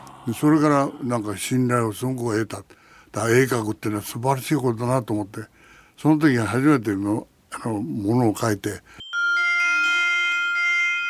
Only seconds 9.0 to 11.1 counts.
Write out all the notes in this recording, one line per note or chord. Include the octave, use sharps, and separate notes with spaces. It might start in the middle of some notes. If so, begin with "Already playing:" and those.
Already playing: G7
F6
C7
D#7
G7
D#7
G7
C7
D#7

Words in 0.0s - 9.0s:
それからなんか信頼をすごく得た。だから絵描くっていうのは素晴らしいことだなと思って。その時に初めてのあのものを描いて